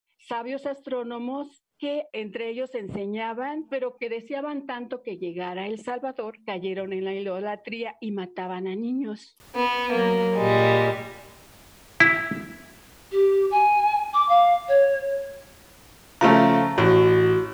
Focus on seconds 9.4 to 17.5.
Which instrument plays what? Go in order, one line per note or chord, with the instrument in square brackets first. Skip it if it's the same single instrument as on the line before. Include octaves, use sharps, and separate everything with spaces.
[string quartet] B3
F#3 A#3
A#2 G3 G#3
[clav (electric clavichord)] E4
[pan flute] G4
G#5
D6
F5
C#5
[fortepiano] C#3 F3 A3 [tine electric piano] A#5
[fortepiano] A1 [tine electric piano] F#4